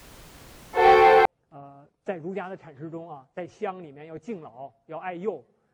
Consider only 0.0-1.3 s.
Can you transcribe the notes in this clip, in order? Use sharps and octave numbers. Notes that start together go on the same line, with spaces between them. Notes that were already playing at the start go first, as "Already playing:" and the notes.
F#4 A4 C5 G5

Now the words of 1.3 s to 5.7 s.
呃，在儒家的阐释中啊，在乡里面要敬老，要爱幼，